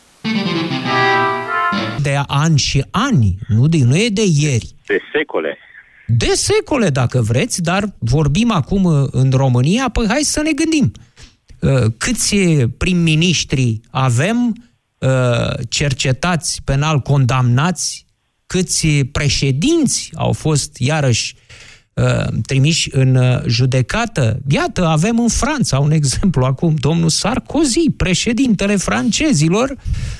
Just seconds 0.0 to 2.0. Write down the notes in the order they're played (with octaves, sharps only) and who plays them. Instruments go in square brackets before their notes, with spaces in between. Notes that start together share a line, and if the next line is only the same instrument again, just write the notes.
[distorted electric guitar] A3
G3
F3
E3
C3
[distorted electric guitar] B2 [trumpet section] E4 G4
[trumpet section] F4 A4
[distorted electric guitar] G2
A2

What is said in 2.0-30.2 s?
de ani și ani, nu, de, nu e de ieri. De secole. De secole, dacă vreți, dar vorbim acum uh, în România, păi hai să ne gândim. Uh, Câți prim-ministri avem uh, cercetați penal condamnați, câți președinți au fost iarăși uh, trimiși în uh, judecată. Iată, avem în Franța un exemplu acum, domnul Sarkozy, președintele francezilor,